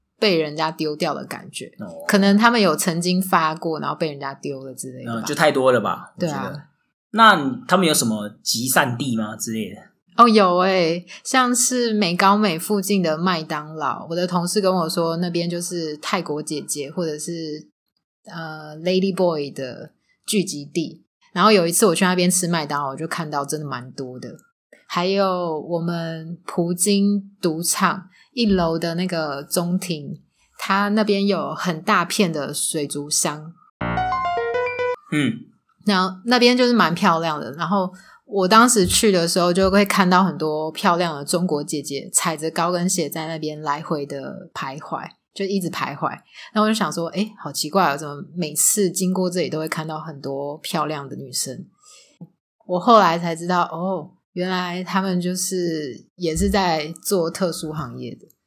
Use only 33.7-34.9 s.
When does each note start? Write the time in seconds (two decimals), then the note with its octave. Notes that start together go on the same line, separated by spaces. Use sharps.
33.81 A#1
33.97 F#5
34.12 C6
34.25 F5
34.37 A#4
34.54 B4
34.66 D7
34.79 B4